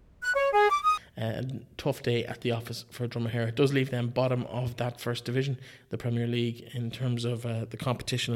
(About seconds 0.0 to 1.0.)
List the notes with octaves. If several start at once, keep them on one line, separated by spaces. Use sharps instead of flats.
F#6
C#5
G#4
D6
D#6